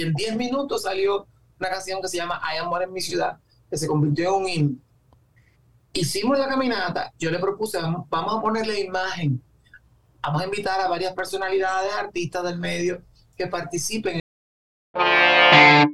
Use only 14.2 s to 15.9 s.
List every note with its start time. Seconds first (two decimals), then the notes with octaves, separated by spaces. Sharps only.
14.96 D2 F3
15.53 D3